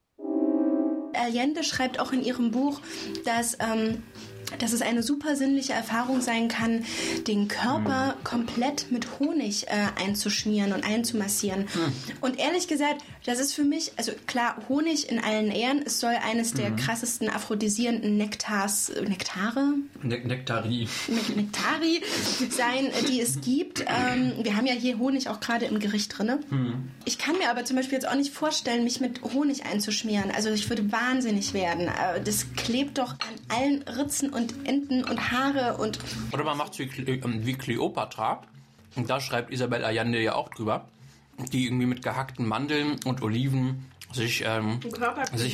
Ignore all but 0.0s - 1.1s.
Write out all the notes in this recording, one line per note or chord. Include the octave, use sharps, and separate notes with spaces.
C4 C#4 D#4 E4 G4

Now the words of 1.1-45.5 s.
Allende schreibt auch in ihrem Buch, dass, ähm, dass es eine super sinnliche Erfahrung sein kann, den Körper komplett mit Honig äh, einzuschmieren und einzumassieren. Und ehrlich gesagt, das ist für mich, also klar, Honig in allen Ehren, es soll eines der krassesten aphrodisierenden Nektars, äh, Nektare, Ne Nektarie. Ne- Nektari sein, die es gibt. Ähm, wir haben ja hier Honig auch gerade im Gericht drinne. Ich kann mir aber zum Beispiel jetzt auch nicht vorstellen, mich mit Honig einzuschmieren. Also ich würde wahnsinnig werden. Äh, Das klebt doch an allen Ritzen und Enden und Haare und Oder man macht es wie, ähm, wie Cleopatra. Und da schreibt Isabel Allende ja auch drüber. Die irgendwie mit gehackten Mandeln und Oliven sich, ähm, sich